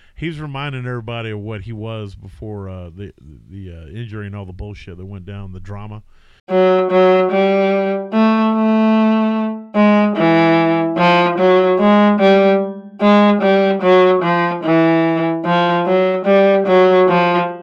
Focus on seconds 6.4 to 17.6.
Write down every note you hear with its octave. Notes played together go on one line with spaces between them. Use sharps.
F#3
F#3
G3
A3
A3
G#3
E3
F3
F#3
G#3
G3
G#3
G3
F#3
F3
E3
F3
F#3
G3
F#3
F3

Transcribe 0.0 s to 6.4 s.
he's reminding everybody of what he was before uh, the the uh, injury and all the bullshit that went down, the drama.